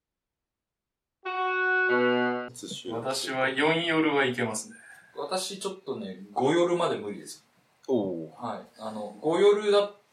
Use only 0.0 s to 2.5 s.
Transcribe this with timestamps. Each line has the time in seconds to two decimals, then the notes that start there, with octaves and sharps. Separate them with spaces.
1.25 F#4
1.89 B2